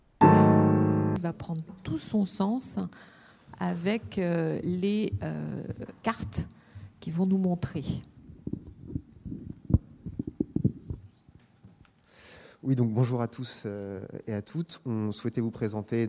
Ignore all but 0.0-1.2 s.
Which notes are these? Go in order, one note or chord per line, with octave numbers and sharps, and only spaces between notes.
G#2 D#3 F#3 A3 A5